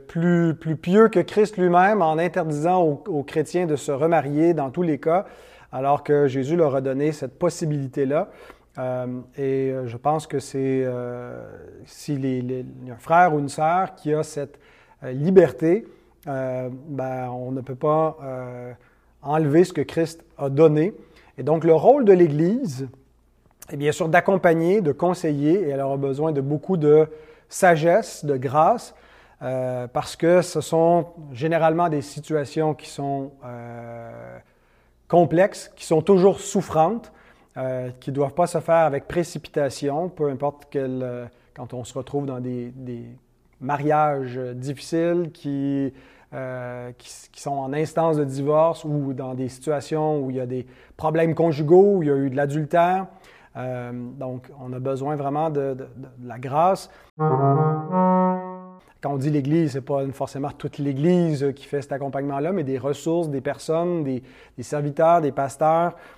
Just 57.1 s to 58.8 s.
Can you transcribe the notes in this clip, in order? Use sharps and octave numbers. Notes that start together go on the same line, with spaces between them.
D#3
C3
C#3
D#3
F#3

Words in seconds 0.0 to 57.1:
plus, plus pieux que Christ lui-même en interdisant aux, chrétiens de se remarier dans tous les cas alors que Jésus leur a donné cette possibilité-là. Euh, et euh, je pense que c'est euh, a un frère ou une sœur qui a cette liberté, ben, on ne peut pas enlever ce que Christ a donné. Et donc le rôle de l'Église est bien sûr d'accompagner, de conseiller, et elle aura besoin de beaucoup de sagesse, de grâce, parce que ce sont généralement des situations qui sont complexes, qui sont toujours souffrantes, euh, qui ne doivent pas se faire avec précipitation, peu importe euh, quand on se retrouve dans des, mariages difficiles qui, euh, qui, sont en instance de divorce ou dans des situations où il y a des problèmes conjugaux, où il y a eu de l'adultère. donc, on a besoin vraiment de, la grâce.